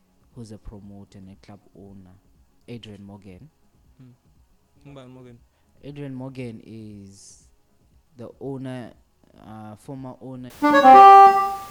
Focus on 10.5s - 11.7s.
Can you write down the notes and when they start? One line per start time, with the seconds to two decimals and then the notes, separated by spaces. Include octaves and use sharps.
10.63 D4
10.73 C#5
10.83 C4
10.93 G4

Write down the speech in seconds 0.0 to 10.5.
who's a promoter ne-club owner adrian morgan. Ngibani morgan? Adrian morgan is the owner uh, former owner